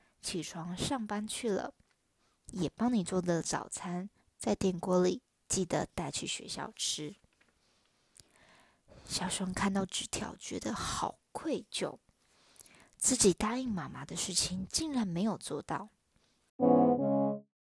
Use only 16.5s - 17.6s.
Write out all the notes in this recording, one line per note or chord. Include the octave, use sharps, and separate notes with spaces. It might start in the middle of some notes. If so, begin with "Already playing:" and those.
G#2 E3 B3 C#4 C#5
C#3 G#3 C#4